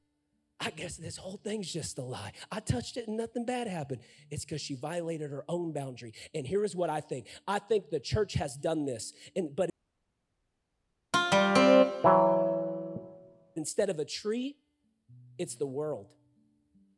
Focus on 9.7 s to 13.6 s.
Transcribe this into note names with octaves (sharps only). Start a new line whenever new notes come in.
F4
G3
C4
E3 F#3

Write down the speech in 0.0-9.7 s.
I guess this whole thing's just a lie. I touched it and nothing bad happened. It's because she violated her own boundary. And here is what I think I think the church has done this, and, but